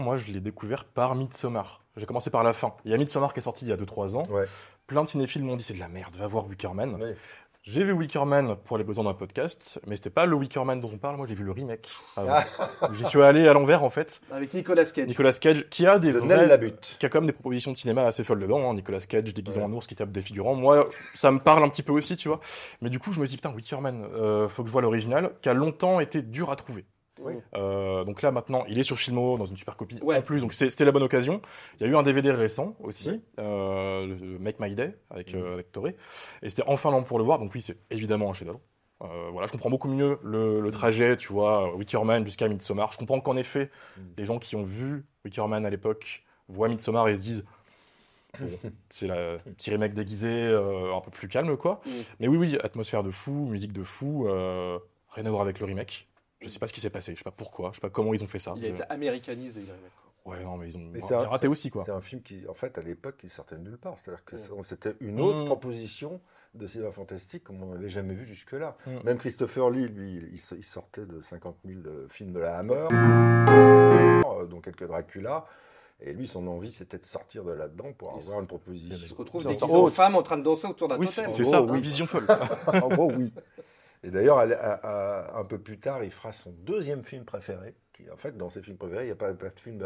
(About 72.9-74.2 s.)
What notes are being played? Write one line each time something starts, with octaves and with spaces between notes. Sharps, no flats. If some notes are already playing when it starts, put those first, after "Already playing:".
Already playing: A#2 F3
A#2
C4 G#4
F3